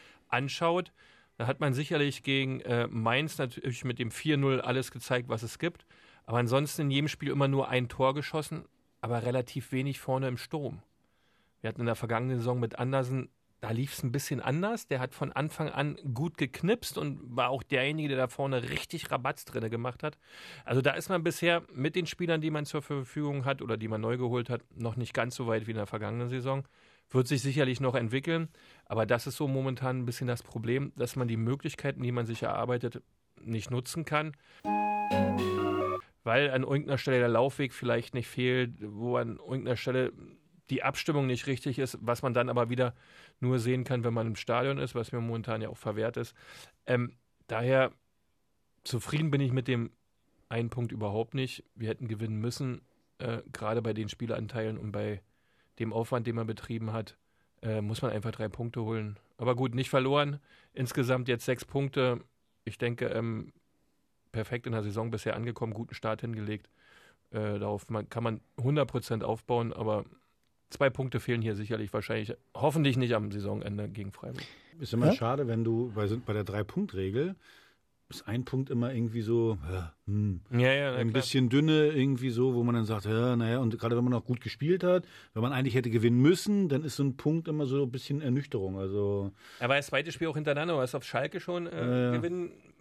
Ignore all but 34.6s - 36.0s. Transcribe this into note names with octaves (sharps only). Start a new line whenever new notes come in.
G#3 D#4 G#5
G2 G#3 B3 C#5
F#4
D#4 F5
C#5 D#5 D6